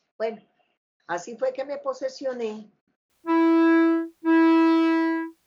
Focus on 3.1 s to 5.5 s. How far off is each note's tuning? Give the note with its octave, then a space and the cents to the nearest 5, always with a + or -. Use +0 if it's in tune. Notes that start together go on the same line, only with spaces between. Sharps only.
E4 +0
E4 -15